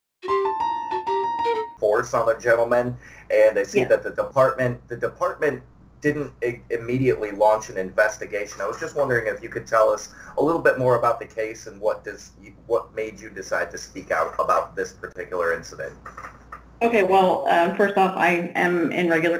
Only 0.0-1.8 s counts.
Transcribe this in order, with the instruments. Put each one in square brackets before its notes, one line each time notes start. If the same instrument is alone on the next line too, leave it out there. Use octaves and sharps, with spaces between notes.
[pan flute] F#4
[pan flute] G4 [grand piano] C6
[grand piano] A5
A#5
[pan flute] F#4 [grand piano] A5
[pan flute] G4 [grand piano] A#5
[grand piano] A#5
A#5
[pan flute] A#4
[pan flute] A4 [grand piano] A#5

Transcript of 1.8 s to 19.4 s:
force on a gentleman, and I see Yeah. that the department, the department didn't I- immediately launch an investigation. I was just wondering if you could tell us a little bit more about the case and what does what made you decide to speak out about this particular incident. Okay, well, um, first off, I am in regular